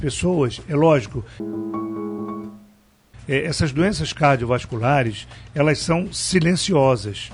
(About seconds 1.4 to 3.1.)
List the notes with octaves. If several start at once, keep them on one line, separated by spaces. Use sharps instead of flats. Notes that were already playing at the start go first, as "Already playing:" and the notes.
Already playing: A2 G#3
A2
A2 C#6
G#3
A2
C#6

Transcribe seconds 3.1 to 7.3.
é, essas doenças cardiovasculares, elas são silenciosas